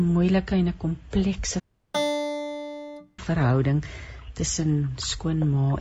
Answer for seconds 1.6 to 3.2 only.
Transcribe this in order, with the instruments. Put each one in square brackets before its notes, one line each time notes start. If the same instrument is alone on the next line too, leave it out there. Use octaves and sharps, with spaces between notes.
[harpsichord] D4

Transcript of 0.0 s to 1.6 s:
moeilike en 'n komplekse